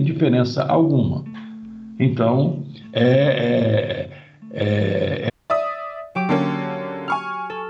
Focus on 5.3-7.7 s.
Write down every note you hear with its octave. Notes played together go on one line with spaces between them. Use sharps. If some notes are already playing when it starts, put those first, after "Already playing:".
D5 E5 D#6
F#3 G4 D6
D3 A#3 C#4
G#5 C#6 F6
A4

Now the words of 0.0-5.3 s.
diferença alguma. Então, é, é,